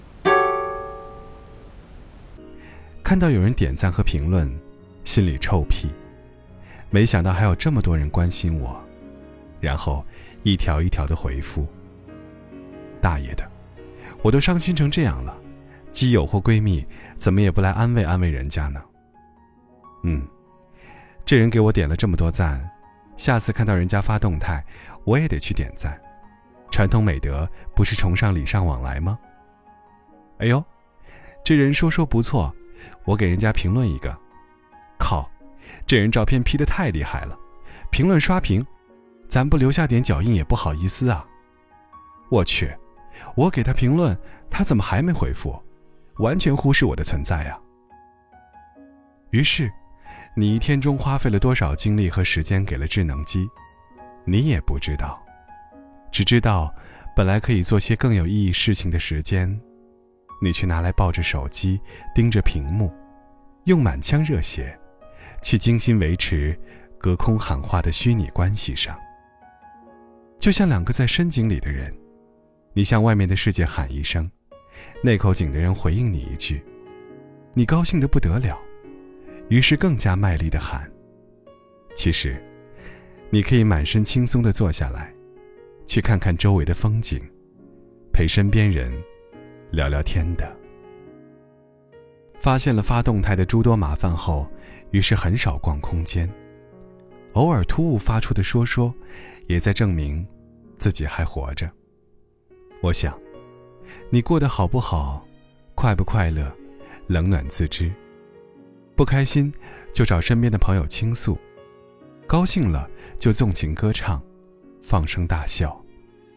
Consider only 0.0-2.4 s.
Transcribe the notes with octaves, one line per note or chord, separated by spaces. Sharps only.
F#4 G4 A4 C#5